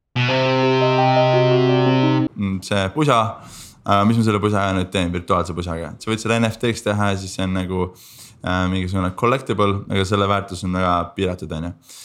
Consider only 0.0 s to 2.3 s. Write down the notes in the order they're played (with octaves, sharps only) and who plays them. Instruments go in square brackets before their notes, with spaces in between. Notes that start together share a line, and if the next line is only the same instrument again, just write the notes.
[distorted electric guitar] B2
[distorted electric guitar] C3 [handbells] C5
[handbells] G4
G4
D#5
G5
D#5
F#4
F#4
D5
C4
D#4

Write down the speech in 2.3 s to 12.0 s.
see pusa äh,. mis ma selle pusaga nüüd teen, virtuaalse pusaga, sa võid selle NFT-ks teha ja siis see on nagu äh, mingisugune collectible, aga selle väärtus on väga piiratud, on ju